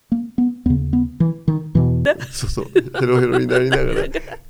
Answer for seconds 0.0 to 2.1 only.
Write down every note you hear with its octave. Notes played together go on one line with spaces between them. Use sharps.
A#3
B3
D#2 C#3 B3
B3
E3
D#3
E2 B2 E3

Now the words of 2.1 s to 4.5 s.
そうそう。ヘロヘロになりながら